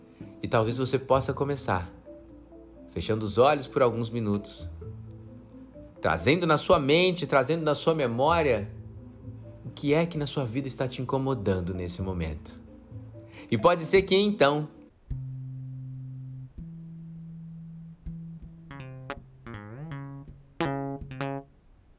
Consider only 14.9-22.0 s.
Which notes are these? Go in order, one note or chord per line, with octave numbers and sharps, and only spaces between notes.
C3
E3
E3
E3
C#3
C3
C#3
C3
A#2
G#2
E3
C#3
C#3
E3
C#3
C#3
C3
C#3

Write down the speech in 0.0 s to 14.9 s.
E talvez você possa começar fechando os olhos por alguns minutos, trazendo na sua mente, trazendo na sua memória que é que na sua vida está te incomodando nesse momento. E pode ser que então